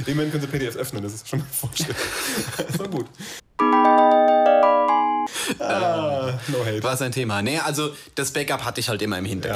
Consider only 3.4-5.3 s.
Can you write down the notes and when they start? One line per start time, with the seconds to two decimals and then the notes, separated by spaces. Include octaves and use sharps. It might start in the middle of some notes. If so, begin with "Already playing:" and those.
3.59 B3 D#4 G#4 B5 D6
3.73 G5 B5
3.85 D#5 G5
3.98 D#5 G5
4.12 D#5
4.28 D#5 G5
4.46 D5 F5
4.63 B5 D6
4.88 G#5 C6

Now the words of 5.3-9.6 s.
Ah, no hate. War sein Thema. Nee, also das Backup hatte ich halt immer im, Hinter Ja.